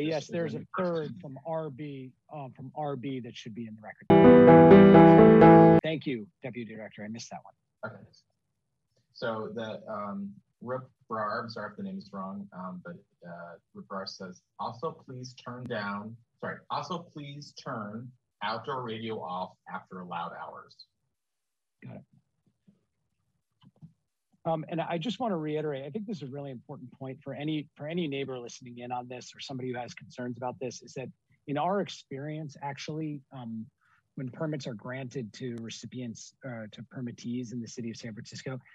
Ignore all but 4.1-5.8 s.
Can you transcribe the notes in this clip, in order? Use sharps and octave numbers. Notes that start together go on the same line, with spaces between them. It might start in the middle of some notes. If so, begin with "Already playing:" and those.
Already playing: E3 G3
B3
E3
G3
E3
A3
E3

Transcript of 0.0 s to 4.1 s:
Yes, as there's a third from RB um, from RB that should be in the record.